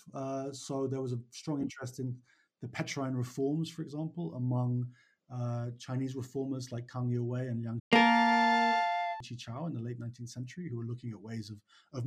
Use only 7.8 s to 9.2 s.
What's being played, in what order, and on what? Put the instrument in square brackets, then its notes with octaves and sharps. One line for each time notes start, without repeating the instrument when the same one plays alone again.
[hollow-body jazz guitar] A#3 A#4 [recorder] F5 [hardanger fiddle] A5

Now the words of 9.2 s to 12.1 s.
Qichao in the late 19th century, who were looking at ways of, of